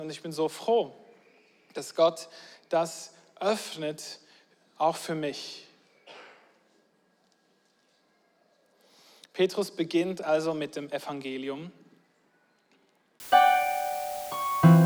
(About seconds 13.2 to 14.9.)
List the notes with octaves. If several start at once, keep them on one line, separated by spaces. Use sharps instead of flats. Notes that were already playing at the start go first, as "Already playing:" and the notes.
D5 F#5 G5 F#6
C#6
E3 C4 F4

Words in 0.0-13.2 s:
Und ich bin so froh, dass Gott das öffnet, auch für mich. Petrus beginnt also mit dem Evangelium.